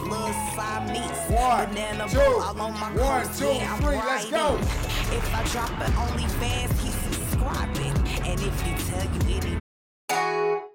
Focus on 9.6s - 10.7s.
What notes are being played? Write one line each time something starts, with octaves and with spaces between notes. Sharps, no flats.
E3 F#4 G#4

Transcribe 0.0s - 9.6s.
little Siamese. One, Banana two, all on my one, coast, two, yeah, I'm three, let's go. If I drop it OnlyFans, he's subscribing. And if he tell you any